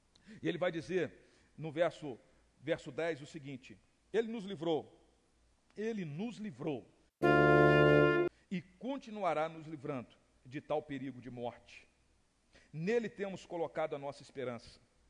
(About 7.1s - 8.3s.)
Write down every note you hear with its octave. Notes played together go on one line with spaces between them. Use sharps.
D2 F4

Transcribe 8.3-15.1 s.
e continuará nos livrando de tal perigo de morte. Nele temos colocado a nossa esperança